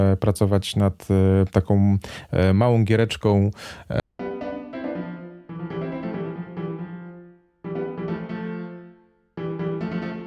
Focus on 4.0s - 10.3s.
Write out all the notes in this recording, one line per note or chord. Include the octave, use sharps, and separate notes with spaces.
G3 B3
B3 D4
C4 E4
B3 D4
F3
E3
F3
E3 G3
C4 E4
C4 E4
F3 A3
E3 G3
F3
F3
E3 G3
F3
E3 G3
G3 B3
E3 G3
F3 A3
F3 A3
E3 G3
E3 G3
F3 A3
F3 A3
F3 A3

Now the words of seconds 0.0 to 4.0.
pracować nad taką małą giereczką,